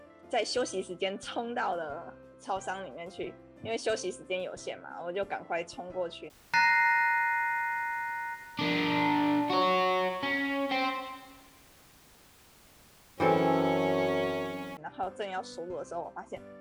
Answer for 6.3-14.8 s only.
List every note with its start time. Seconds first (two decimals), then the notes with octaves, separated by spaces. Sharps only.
6.54 A#5 F#6 A6 A#6 C7 D#7
8.59 D4 A#4
9.50 F#4 C#5
10.23 C#4
10.71 C5 G5
13.20 F#2 E3 C4 C#4 A4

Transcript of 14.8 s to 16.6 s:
然后正要输入的时候，我发现，